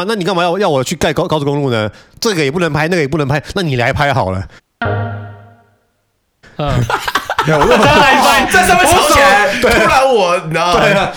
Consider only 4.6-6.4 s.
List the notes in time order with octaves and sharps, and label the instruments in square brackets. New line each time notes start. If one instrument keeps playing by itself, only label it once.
[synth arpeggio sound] G#2 A#3